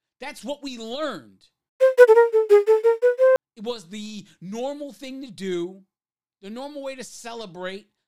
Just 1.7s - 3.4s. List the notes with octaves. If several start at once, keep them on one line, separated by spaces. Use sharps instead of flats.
C5
B4
A4
A#4
A4
G#4
A4
A#4
B4
C5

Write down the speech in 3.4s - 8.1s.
It was the normal thing to do the normal way to celebrate